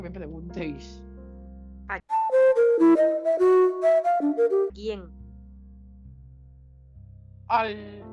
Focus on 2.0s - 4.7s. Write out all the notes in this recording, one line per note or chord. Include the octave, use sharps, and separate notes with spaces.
A5
C5
A#4
E4
D#5
E5
F#4
E5
F5
D4
A#4
G4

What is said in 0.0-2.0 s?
que me preguntéis. ¿A